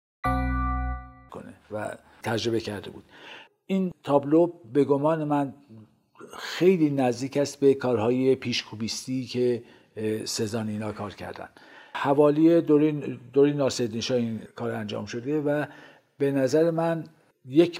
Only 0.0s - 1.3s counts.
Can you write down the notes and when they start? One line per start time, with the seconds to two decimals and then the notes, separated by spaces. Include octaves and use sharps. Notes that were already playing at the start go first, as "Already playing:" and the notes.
0.24 B1 C4 F#5 D6 B6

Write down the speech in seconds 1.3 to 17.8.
کنه و تجربه کرده بود. این تابلو به گمان من خیلی نزدیک است به کارهای پیشکوبیستی که سزان اینا کار کردن. حوالی دوری, دوری ناصرالدین این کار انجام شده و به نظر من یک